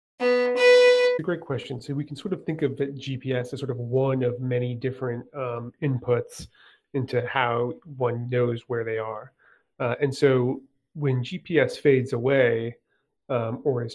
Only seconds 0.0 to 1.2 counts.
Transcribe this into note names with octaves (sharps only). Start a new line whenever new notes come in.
B3
B4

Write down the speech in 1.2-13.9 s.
a great question. So we can sort of think of GPS as sort of one of many different um, inputs into how one knows where they are. Uh, and so when GPS fades away, um, or is